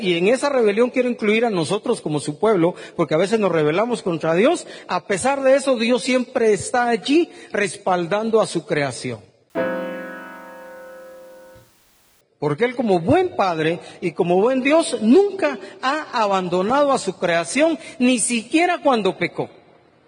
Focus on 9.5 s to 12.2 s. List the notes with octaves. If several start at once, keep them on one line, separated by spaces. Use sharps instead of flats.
F#3 G#3 C4 D#4 E4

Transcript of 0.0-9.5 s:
y en esa rebelión quiero incluir a nosotros como su pueblo, porque a veces nos rebelamos contra Dios, a pesar de eso Dios siempre está allí respaldando a su creación.